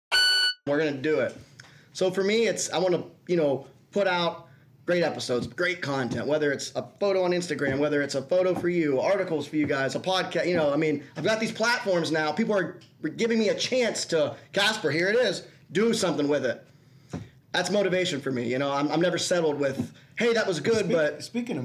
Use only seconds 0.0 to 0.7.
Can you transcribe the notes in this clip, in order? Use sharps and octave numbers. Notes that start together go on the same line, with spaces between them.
F#6